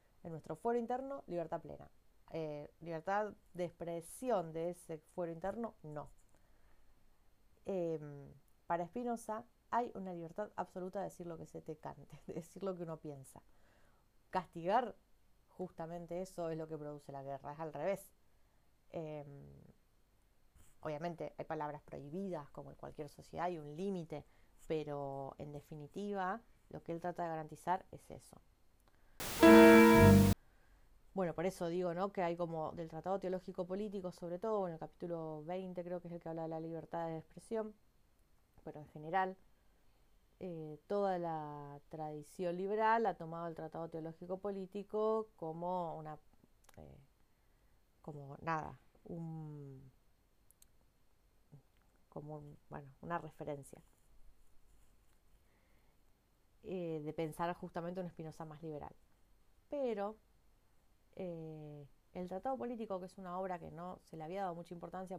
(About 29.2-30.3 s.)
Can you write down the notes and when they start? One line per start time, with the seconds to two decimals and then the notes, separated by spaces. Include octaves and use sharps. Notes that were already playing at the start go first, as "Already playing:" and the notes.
29.43 A3 E4 A#4
29.95 G1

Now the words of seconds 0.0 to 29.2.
En nuestro fuero interno, libertad plena. Eh, libertad de expresión de ese fuero interno, no. Em, para Spinoza hay una libertad absoluta de decir lo que se te cante, de decir lo que uno piensa. Castigar justamente eso es lo que produce la guerra, es al revés. Em, Obviamente hay palabras prohibidas, como en cualquier sociedad, hay un límite, pero en definitiva lo que él trata de garantizar es eso.